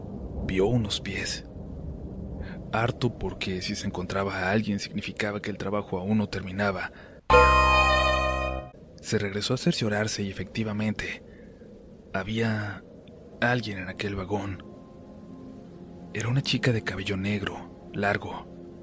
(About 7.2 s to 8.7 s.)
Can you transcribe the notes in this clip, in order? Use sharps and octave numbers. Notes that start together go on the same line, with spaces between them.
C2 B4 D#5 A5 C6